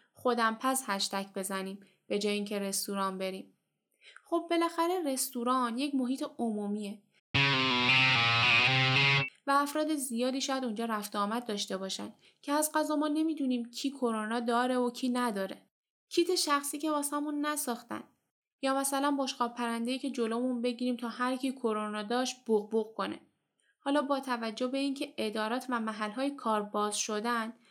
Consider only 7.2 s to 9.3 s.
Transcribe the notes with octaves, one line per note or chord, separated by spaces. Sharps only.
C#3
C3
B2
C3
A#2
B2
A#2
B2
C3
C#3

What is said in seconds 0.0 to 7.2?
خودم پس هشتک بزنیم به جای اینکه رستوران بریم. خب بالاخره رستوران یک محیط عمومیه